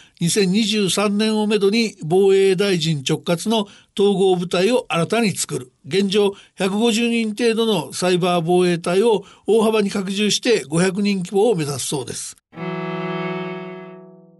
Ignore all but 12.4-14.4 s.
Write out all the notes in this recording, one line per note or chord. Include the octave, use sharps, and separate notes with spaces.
E3 F#3